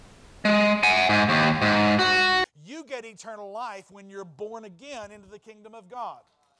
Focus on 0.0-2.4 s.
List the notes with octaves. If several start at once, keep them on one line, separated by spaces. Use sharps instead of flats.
G#3
F#5 G#5
G#2
D#2
G#2
F#4